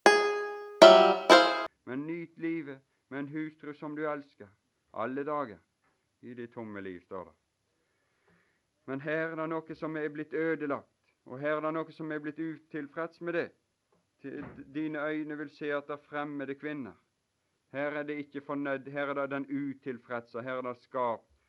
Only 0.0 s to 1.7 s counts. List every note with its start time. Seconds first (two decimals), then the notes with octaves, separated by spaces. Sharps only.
0.06 G#4
0.82 F#3 G3 F4 E5
1.30 E4 G#4 C5 F5